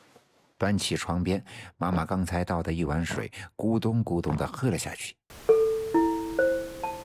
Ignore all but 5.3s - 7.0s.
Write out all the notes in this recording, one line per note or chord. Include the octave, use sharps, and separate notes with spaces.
A4
E4
C5
A5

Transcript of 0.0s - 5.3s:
端起床边妈妈刚才倒的一碗水，咕咚咕咚的喝了下去，